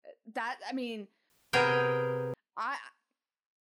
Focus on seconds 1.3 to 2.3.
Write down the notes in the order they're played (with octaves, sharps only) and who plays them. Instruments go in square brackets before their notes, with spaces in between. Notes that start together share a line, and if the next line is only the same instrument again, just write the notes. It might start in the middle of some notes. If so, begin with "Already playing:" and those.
[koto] C3 B3 G#4 A#4 G5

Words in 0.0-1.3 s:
that I mean,